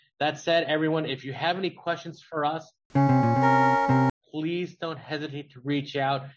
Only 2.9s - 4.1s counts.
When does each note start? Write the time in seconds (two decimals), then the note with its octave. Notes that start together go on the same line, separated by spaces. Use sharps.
2.95 C#3 C#4
3.09 C3
3.23 A#2
3.36 C3
3.42 A#4
3.89 C3 A#4